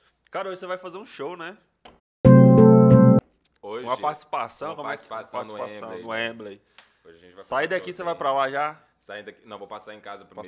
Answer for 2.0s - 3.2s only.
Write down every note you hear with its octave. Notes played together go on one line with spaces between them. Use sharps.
C3 F#3 A3 C4 C5
A3 A4
B2 G3 C4 C5